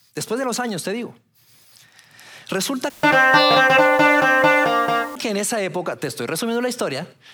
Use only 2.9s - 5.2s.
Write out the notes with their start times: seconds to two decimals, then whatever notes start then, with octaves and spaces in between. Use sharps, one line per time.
3.03 D4
3.12 C4
3.34 D4
3.50 A#3
3.56 C4
3.70 C4
3.78 D4
3.99 D4
4.22 C4
4.44 D4
4.66 A#3
4.88 A#3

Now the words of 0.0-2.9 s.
Después de los años, te digo. Resulta